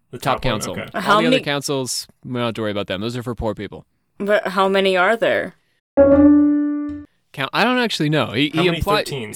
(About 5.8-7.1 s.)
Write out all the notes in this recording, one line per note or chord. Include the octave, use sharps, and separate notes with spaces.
C#4
D4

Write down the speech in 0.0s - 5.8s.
The top, top one, council. okay. All How the many- other councils, we don't have to worry about them. Those are for poor people. But how many are there?